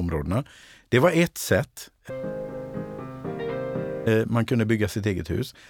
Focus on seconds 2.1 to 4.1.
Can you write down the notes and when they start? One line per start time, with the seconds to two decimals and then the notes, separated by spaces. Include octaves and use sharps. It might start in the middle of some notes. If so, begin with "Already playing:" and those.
Already playing: C3 C5
2.23 D#3 G#3
2.49 C3
2.74 D#3 G#3
2.98 C3
3.24 D#3 G3 A#3
3.40 A#4
3.48 C3 C5
3.75 D#3 G3 A#3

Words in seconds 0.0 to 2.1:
områdena. Det var ett sätt